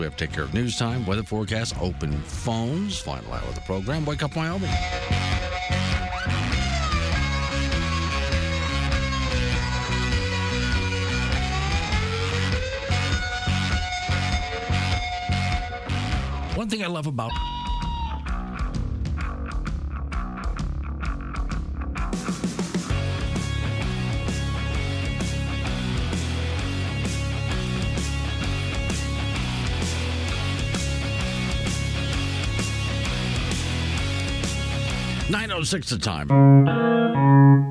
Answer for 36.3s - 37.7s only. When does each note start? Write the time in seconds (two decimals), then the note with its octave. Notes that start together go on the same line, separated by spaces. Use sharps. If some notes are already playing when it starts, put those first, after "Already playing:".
Already playing: C#3
36.67 E3 A#3
37.15 C#3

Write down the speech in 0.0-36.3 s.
We have to take care of news time, weather forecast, open phones, final hour of the program. Wake up, Wyoming. One thing I love about Nine oh six the time.